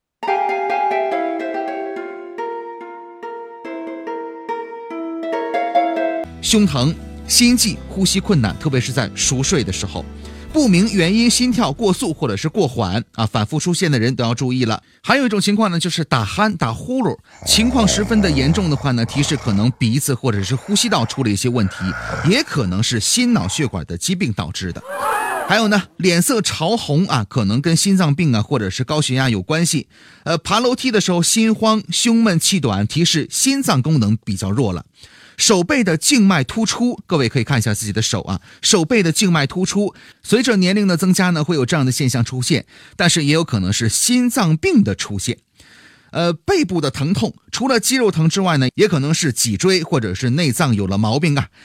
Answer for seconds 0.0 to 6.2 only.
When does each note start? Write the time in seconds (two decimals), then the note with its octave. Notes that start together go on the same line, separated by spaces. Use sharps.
0.23 A#5
0.27 G4 F5 G#5
0.49 F5 G#5
0.70 G4 F5 G#5
0.91 E5 G5
1.11 E4 C#5 F5
1.39 C5 E5
1.54 G4
1.68 C#5
1.96 F4
2.38 A#4
2.81 F4
3.23 A#4
3.64 E4 C5
3.87 C5
4.07 A#4
4.49 A#4
4.90 E4
5.23 E5
5.32 A#4 C#5
5.54 C#5 F5
5.75 E4 C#5 F5
5.96 C5 E5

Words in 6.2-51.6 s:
胸疼、心悸、呼吸困难，特别是在熟睡的时候。不明原因心跳过速或者是过缓啊，反复出现的人都要注意了。还有一种情况呢，就是打鼾、打呼噜，情况十分的严重的话呢，提示可能鼻子或者是呼吸道出了一些问题，也可能是心脑血管的疾病导致的。还有呢，脸色潮红啊，可能跟心脏病啊或者是高血压有关系。呃，爬楼梯的时候心慌、胸闷、气短，提示心脏功能比较弱了。手背的静脉突出，各位可以看一下自己的手啊，手背的静脉突出，随着年龄的增加呢，会有这样的现象出现，但是也有可能是心脏病的出现。呃，背部的疼痛，除了肌肉疼之外呢，也可能是脊椎或者是内脏有了毛病啊。